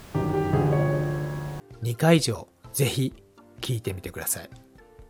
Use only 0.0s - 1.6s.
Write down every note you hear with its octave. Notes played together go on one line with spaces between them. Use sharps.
G1 F#2 D#3 G4
G4
D2 D3 F3 G#4
C#5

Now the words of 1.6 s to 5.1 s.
2回以上ぜひ 聞いてみてください。